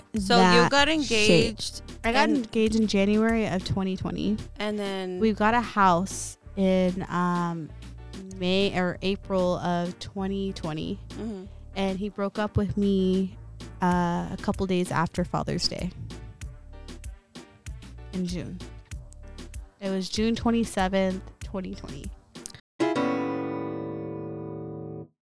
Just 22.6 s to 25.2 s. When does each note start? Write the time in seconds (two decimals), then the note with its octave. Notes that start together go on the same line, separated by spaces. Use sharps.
22.80 E4 F4 G#4
22.96 D#2 A2 G3 B3 C#4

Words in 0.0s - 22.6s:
so you got shit. engaged, I got engaged in January of 2020. and then We got a house in um May or April of 2020 Mhm. and he broke up with me uh, a couple days after Father's Day in June. It was June 27th, 2020.